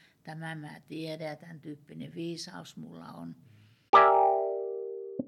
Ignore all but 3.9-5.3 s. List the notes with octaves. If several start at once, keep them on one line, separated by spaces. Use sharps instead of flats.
G4 A#4 D5 E5 G#5